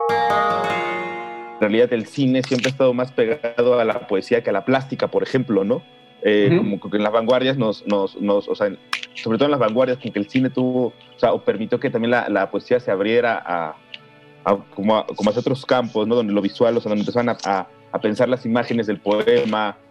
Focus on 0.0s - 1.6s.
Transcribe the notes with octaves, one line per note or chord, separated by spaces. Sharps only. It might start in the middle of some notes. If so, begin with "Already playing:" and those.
Already playing: A#4 F5 G#5 C#6
A#3
G#3
F#3
F#4
F4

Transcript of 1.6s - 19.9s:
realidad el cine siempre ha estado más pegado a la poesía que a la plástica, por ejemplo, ¿no? Eh. Como que en las vanguardias nos, nos, nos, o sea, sobre todo en las vanguardias, como que el cine tuvo, o sea, o permitió que también la, la poesía se abriera a, a- como, a, como hacia otros campos, ¿no? Donde lo visual, o sea, donde empezaban a, a, a pensar las imágenes del poema,